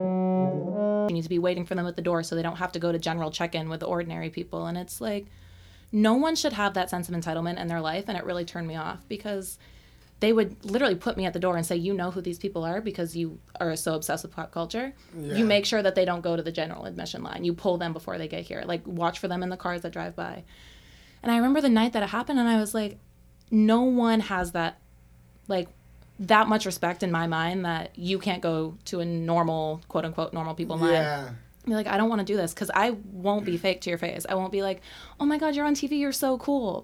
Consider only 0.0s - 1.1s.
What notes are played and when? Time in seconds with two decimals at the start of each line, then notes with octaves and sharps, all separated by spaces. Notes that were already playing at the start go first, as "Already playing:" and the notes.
Already playing: F#3
0.36 C#3
0.45 D3
0.53 F3
0.61 F#3
0.69 G#3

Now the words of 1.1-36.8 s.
You need to be waiting for them at the door so they don't have to go to general check in with the ordinary people. And it's like, no one should have that sense of entitlement in their life. And it really turned me off because they would literally put me at the door and say, You know who these people are because you are so obsessed with pop culture. Yeah. You make sure that they don't go to the general admission line. You pull them before they get here. Like, watch for them in the cars that drive by. And I remember the night that it happened, and I was like, No one has that, like, that much respect in my mind that you can't go to a normal, quote unquote, normal people line. Yeah. Be like, I don't want to do this because I won't be fake to your face. I won't be like, oh my God, you're on TV, you're so cool.